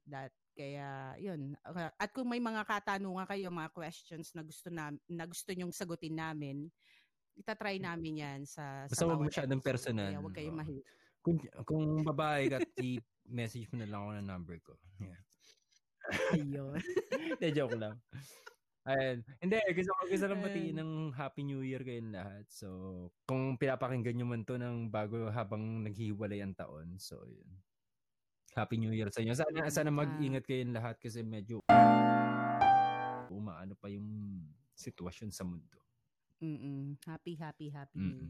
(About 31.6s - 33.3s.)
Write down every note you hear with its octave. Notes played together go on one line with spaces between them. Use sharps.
B2 A3 D4 F5
G5